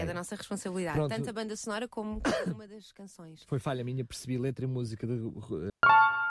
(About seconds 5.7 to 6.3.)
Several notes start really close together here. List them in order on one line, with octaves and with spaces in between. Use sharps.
F6 C#6 A5